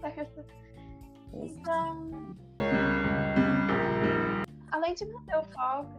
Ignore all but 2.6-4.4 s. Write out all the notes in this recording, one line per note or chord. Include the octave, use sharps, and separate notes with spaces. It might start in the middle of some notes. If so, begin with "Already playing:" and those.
Already playing: C#2 A#4 C#5
C#3 G3
C#2
C#3 G3
A#1 G4 A#4
G#2 D#3 G3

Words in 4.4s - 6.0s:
além de manter o foco,